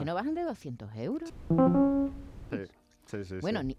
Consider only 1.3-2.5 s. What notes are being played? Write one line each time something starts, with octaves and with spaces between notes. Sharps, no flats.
E3
C4
F3
C#4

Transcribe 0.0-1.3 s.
que no bajan de 200 euros.